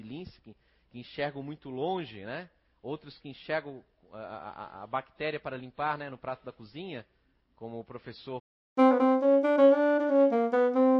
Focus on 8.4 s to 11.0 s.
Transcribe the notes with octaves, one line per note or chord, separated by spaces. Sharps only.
C4
B3
C4
C#4
D4
C#4
D4
D4
C#4
A#3
B3
C4